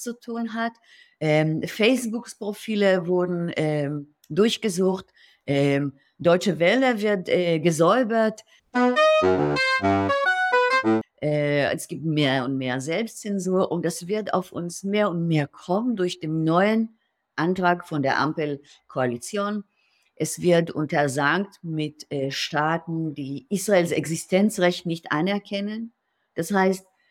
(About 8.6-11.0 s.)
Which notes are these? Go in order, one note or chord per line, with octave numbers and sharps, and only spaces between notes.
B3
D#5
F#2
D2
C5
G2
C#5
F#5
B4
C5
A2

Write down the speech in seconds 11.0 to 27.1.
Äh, es gibt mehr und mehr Selbstzensur und das wird auf uns mehr und mehr kommen durch den neuen Antrag von der Ampelkoalition. Es wird untersagt mit äh, Staaten, die Israels Existenzrecht nicht anerkennen. Das heißt,